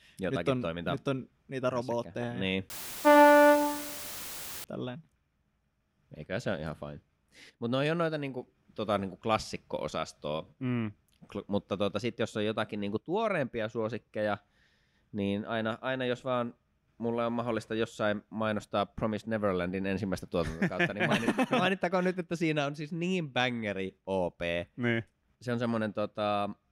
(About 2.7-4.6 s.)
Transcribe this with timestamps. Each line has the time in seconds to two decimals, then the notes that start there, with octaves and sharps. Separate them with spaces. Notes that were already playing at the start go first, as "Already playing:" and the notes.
3.06 D4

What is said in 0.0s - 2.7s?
Jotakin nyt on, toimintaa. nyt on niitä robotteja ja Niin.